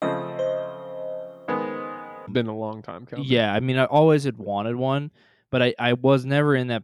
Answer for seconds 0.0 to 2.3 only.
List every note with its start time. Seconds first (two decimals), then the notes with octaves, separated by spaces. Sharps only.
0.02 C#3 F3 A3 C4 D#5
0.39 C5
1.48 D#3 G#3 B3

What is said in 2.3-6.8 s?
Um, been a long time coming. Yeah, I mean, I always had wanted one, but I, I was never in that